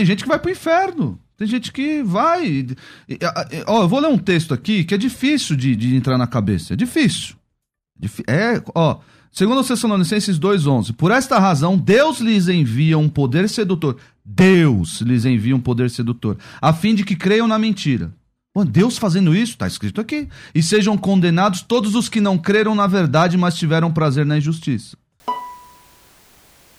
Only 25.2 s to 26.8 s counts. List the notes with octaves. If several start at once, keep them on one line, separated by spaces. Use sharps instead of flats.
B5